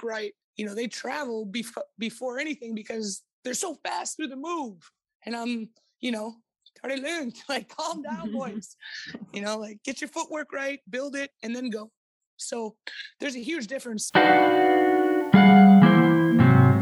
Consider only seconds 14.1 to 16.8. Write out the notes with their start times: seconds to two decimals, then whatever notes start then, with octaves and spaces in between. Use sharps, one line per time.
14.15 D4 D#4 F#4 B4 F5
15.34 G3 G#4 F5 F#5
15.82 E3 A#3 E4 C5
16.39 G#2 C3 F#3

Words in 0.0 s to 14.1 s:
right. You know, they travel before before anything because they're so fast through the move. And I'm, you know, like calm down, boys. you know, like get your footwork right, build it, and then go. So there's a huge difference